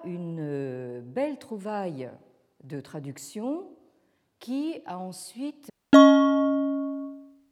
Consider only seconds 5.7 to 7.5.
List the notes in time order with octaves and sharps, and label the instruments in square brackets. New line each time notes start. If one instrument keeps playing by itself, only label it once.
[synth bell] C#4 D#5 C#6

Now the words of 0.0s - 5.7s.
une euh, belle trouvaille de traduction qui a ensuite